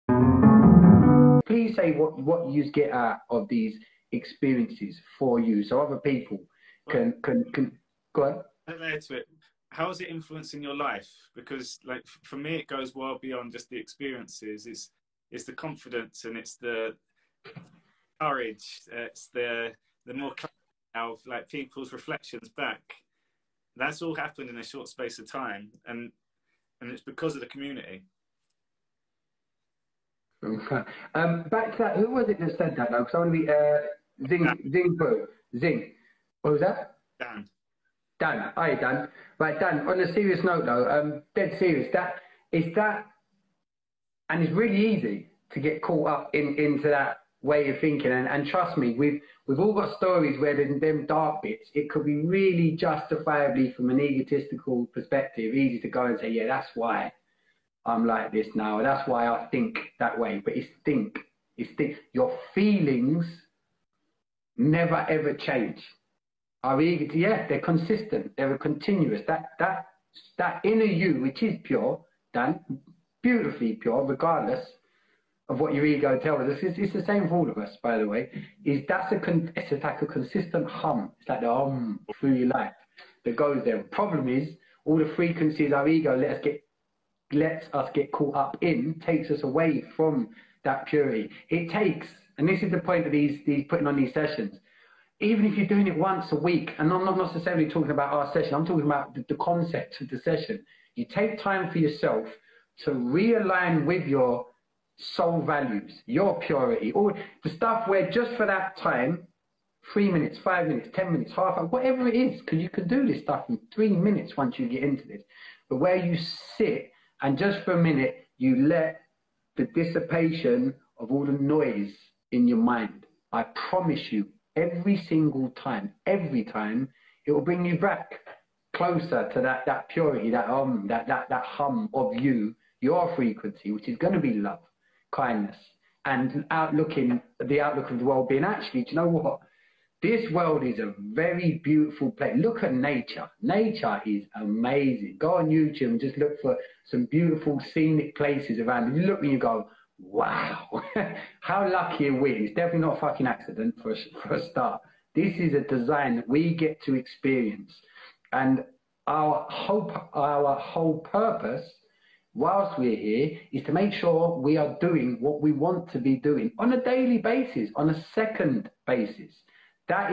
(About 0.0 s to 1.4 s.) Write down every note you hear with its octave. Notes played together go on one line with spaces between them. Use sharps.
B2
F#1 C3
G2 C#3 A3
D#2 F3 G3
A1 F2 G#2 B2
D3 B3